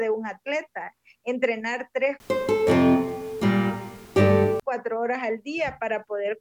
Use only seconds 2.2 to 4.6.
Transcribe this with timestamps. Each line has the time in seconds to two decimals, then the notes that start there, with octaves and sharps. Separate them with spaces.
2.30 C5
2.49 A4
2.67 F2 C3 F3 C4
3.41 A#2 G3 A#3
4.16 G2 D3 A3 G4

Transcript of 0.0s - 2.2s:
de un atleta, entrenar 3,